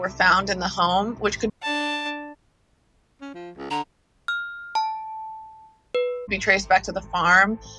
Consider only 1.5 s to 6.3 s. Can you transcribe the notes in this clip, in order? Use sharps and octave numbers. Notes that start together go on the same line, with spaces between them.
D4 A5
C#4
F3
C#2
D3 A#5
F6
A5
B4